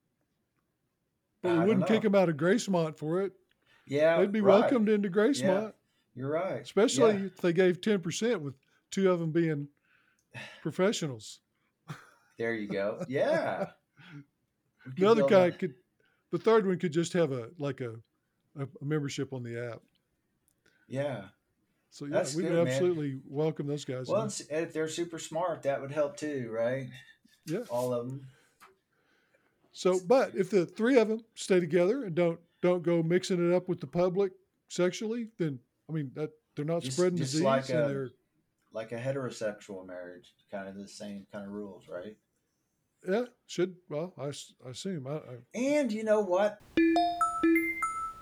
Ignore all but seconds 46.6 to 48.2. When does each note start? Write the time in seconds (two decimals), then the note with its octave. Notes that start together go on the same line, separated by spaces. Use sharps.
46.77 E4
46.96 F5
47.21 E6
47.43 E4
47.55 C7
47.83 E6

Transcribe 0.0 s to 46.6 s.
Well, we wouldn't kick them out of Gracemont for it. Yeah, they'd be right. welcomed into Gracemont. Yeah, you're right. Especially yeah. if they gave ten percent with two of them being professionals. There you go. Yeah. the other guy could, the third one could just have a like a, a membership on the app. Yeah. So yeah, That's we good, would absolutely man. welcome those guys. Well, if they're super smart, that would help too, right? Yeah. All of them. So, but if the three of them stay together and don't don't go mixing it up with the public sexually, then I mean that they're not just, spreading just disease like and a, they're like a heterosexual marriage, kind of the same kind of rules, right? Yeah, should well, I, I assume. I, I, and you know what?